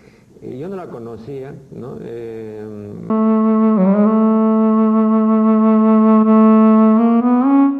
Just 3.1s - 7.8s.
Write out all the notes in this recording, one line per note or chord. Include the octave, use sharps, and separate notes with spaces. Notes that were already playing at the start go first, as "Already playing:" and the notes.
Already playing: A3
F#3
G3
G#3
A3
A3
A#3
B3
C#4